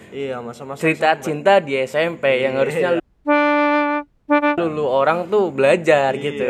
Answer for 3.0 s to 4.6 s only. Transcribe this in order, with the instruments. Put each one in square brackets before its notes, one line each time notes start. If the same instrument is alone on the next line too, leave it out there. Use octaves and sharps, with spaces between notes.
[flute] D4
D4
D4